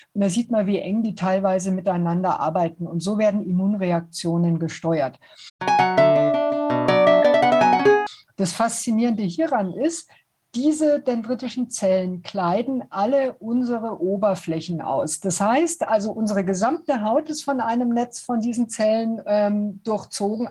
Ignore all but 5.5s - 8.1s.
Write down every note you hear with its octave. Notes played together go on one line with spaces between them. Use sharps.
F#3
G#5
F#3 F#5
D3 E5
D4
D4
D4
B2
F#3 D5
D4 E5
B3 D5
E5
B3 F#5
E5
F#3 G#5
F#5
C#4
G#4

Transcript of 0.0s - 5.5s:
Und da sieht man, wie eng die teilweise miteinander arbeiten. Und so werden Immunreaktionen gesteuert.